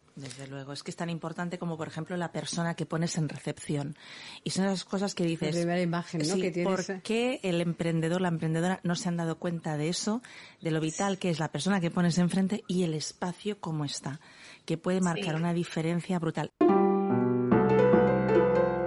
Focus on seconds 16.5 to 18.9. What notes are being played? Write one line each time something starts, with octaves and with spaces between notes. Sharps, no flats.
F4
G3 G4
B2
C2 A4
A4
B4
C2
C5
A4
F3 B4
C5